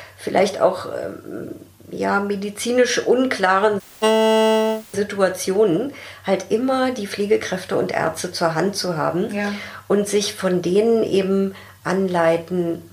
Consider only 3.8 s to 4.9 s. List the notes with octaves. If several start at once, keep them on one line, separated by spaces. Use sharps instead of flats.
A3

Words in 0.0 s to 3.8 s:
vielleicht auch ähm, ja, medizinisch unklaren